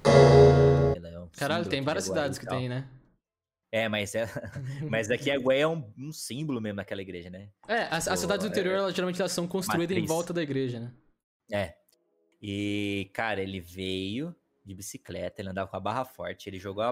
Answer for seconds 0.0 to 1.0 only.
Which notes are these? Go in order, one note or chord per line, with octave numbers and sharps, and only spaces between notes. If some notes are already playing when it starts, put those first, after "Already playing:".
E2 A#2 C#3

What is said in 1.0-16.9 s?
Ela é um Caralho, tem várias cidades que tem, né? É, mas, é, mas daqui a é um, um, símbolo mesmo daquela igreja, né? É, as, as cidades do interior, é, elas, geralmente elas são construídas matriz. em volta da igreja, né? É. E, cara, ele veio de bicicleta, ele andava com a barra forte, ele jogou a